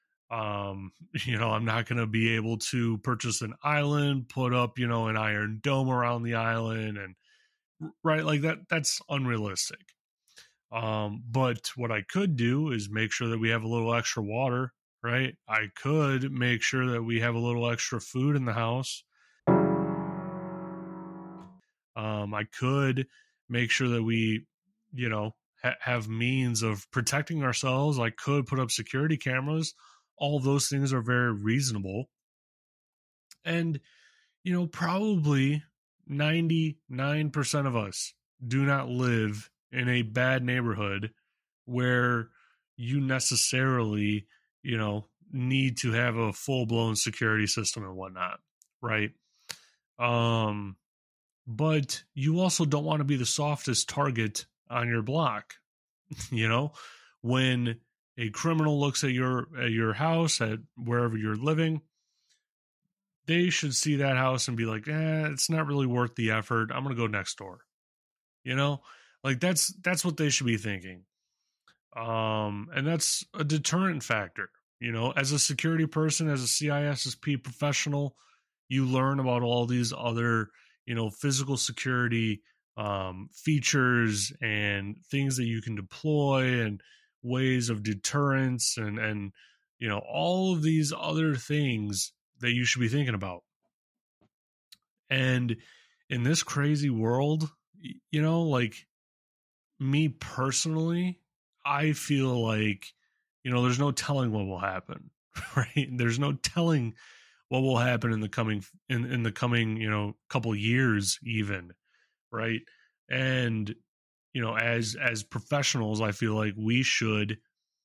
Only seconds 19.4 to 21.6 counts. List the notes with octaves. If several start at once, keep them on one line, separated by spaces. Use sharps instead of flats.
F#2 C#3 E3 F#3 G3